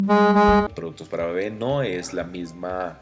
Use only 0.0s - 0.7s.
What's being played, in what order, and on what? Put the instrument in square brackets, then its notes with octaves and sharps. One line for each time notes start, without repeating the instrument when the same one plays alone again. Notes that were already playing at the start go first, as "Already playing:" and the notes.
Already playing: [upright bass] G3
[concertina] G#3
G#3
[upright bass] G3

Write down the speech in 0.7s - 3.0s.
productos para bebé, no es la misma